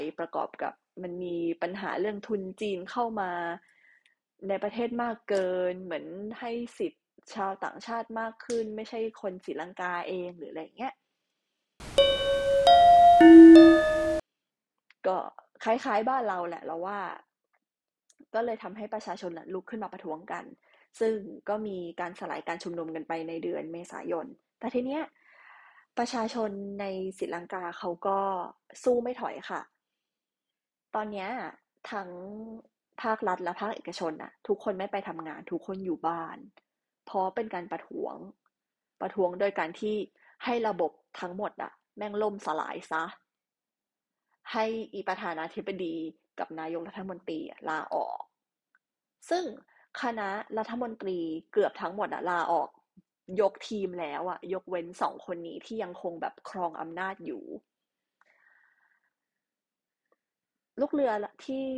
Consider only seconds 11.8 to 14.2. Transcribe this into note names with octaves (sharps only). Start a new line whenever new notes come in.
C#5
F5
E4
D#5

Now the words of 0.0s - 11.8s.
ประกอบกับมันมีปัญหาเรื่องทุนจีนเข้ามาในประเทศมากเกิน เหมือนให้สิทธิ์ชาวต่างชาติมากขึ้น ไม่ใช่คนศรีลังกาเองหรืออะไรเงี้ย